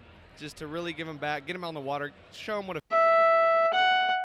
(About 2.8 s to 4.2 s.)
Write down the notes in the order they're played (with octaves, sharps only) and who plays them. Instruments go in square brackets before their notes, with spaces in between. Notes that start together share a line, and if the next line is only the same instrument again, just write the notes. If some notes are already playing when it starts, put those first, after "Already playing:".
[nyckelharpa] E5
F#5